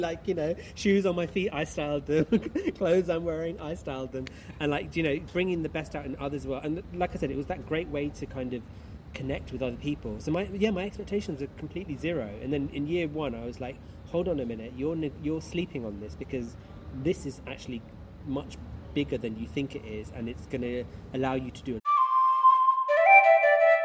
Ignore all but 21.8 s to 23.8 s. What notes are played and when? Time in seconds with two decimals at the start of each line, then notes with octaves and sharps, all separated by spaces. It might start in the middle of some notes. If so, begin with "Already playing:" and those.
21.86 D6
21.97 C6
22.88 D5
22.97 E5
23.06 G5
23.23 E5
23.42 D5
23.59 E5